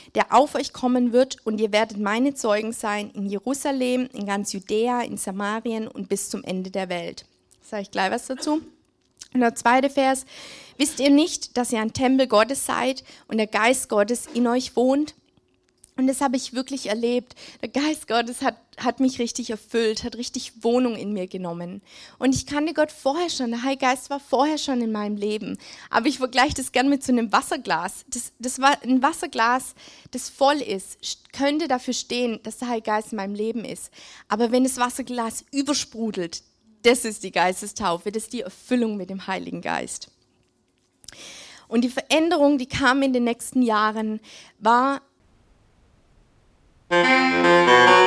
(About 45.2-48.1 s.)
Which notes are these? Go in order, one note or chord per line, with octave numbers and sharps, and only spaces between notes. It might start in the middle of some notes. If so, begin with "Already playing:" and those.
F3
C4
F2
F3
B2
F#3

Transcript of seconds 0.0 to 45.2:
der auf euch kommen wird, und ihr werdet meine Zeugen sein in Jerusalem, in ganz Judäa, in Samarien und bis zum Ende der Welt. Sage ich gleich was dazu. Und der zweite Vers, wisst ihr nicht, dass ihr ein Tempel Gottes seid und der Geist Gottes in euch wohnt? Und das habe ich wirklich erlebt. Der Geist Gottes hat, hat mich richtig erfüllt, hat richtig Wohnung in mir genommen. Und ich kannte Gott vorher schon. Der Heilige Geist war vorher schon in meinem Leben. Aber ich vergleiche das gern mit so einem Wasserglas. Das, das war ein Wasserglas, das voll ist, könnte dafür stehen, dass der Heilige Geist in meinem Leben ist. Aber wenn das Wasserglas übersprudelt, das ist die Geistestaufe, das ist die Erfüllung mit dem Heiligen Geist. Und die Veränderung, die kam in den nächsten Jahren, war